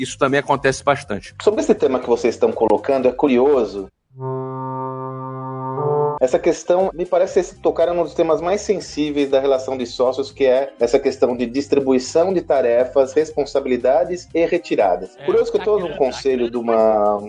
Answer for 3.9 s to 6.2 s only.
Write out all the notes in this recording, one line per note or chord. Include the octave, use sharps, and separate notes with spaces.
C3
D3